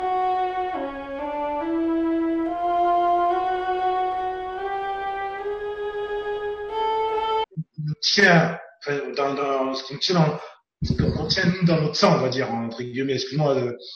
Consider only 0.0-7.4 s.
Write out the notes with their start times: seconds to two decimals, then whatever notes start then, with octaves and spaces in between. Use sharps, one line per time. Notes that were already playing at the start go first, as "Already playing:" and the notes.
Already playing: F#4
0.76 C#4
1.18 D4
1.60 E4
2.46 F4
3.30 F#4
4.15 F#4
4.58 G4
5.42 G#4
6.70 A4
7.12 A4